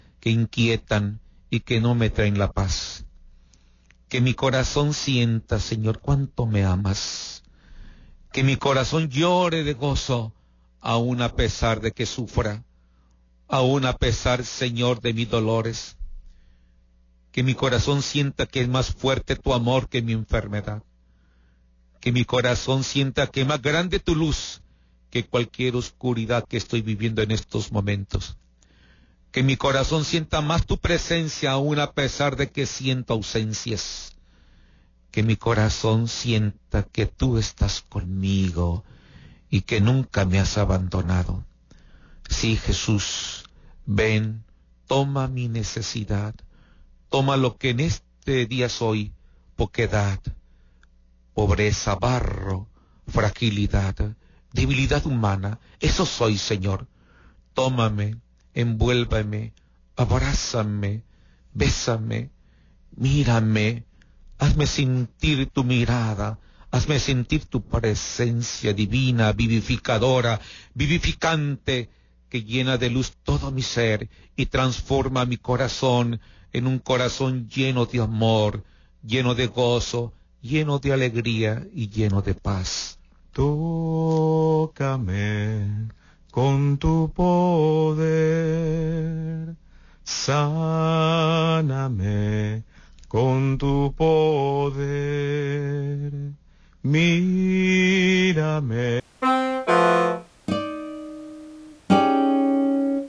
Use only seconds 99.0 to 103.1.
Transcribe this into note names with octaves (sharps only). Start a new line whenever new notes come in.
C4
F3 A3 E4 F#4 B4
D#4 D5
C#4 D#4 G4 G#4 D5